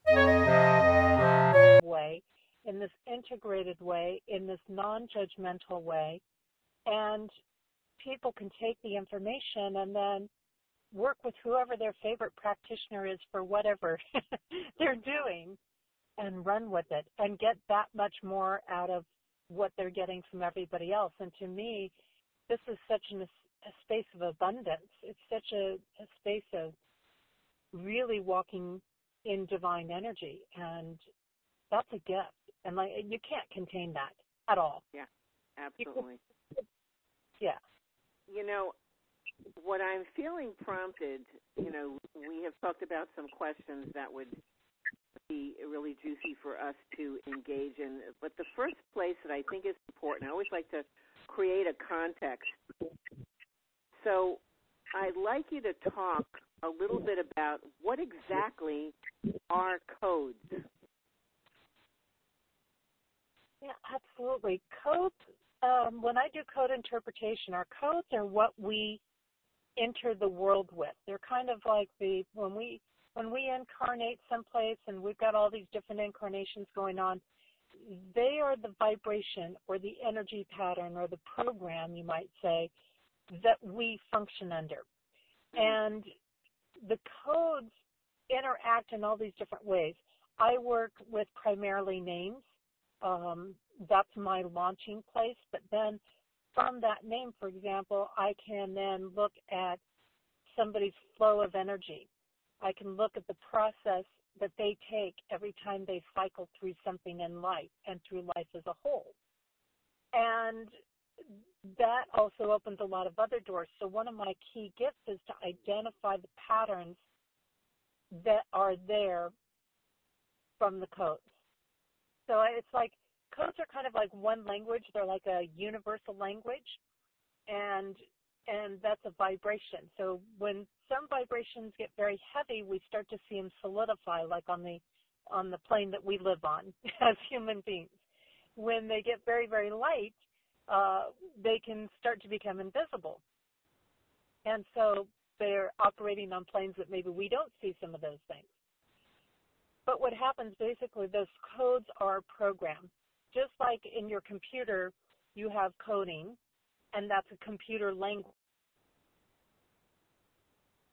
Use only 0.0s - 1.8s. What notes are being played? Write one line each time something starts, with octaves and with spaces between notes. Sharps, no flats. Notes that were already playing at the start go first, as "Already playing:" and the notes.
F2 D#5
C#5
D#5
C3 F3
F2
C3 F3
A#2 C#5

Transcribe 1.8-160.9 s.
way, in this integrated way, in this non-judgmental way, and people can take the information and then work with whoever their favorite practitioner is for whatever they're doing and run with it and get that much more out of what they're getting from everybody else. And to me, this is such an, a space of abundance. It's such a, a space of really walking in divine energy, and that's a gift. And like you can't contain that at all. Yeah, absolutely. Yeah. You know, what I'm feeling prompted, you know, we have talked about some questions that would be really juicy for us to engage in. But the first place that I think is important, I always like to create a context. So I'd like you to talk a little bit about what exactly are codes. Yeah, absolutely. Codes um, when I do code interpretation, our codes are what we enter the world with. They're kind of like the when we when we incarnate someplace and we've got all these different incarnations going on, they are the vibration or the energy pattern or the program, you might say, that we function under. And the codes interact in all these different ways. I work with primarily names. Um, that's my launching place. But then from that name, for example, I can then look at somebody's flow of energy. I can look at the process that they take every time they cycle through something in life and through life as a whole. And that also opens a lot of other doors. So one of my key gifts is to identify the patterns that are there from the codes. So it's like codes are kind of like one language. They're like a universal language, and and that's a vibration. So when some vibrations get very heavy, we start to see them solidify, like on the on the plane that we live on as human beings. When they get very very light, uh, they can start to become invisible, and so they're operating on planes that maybe we don't see some of those things. But what happens basically, those codes are programmed just like in your computer, you have coding, and that's a computer language.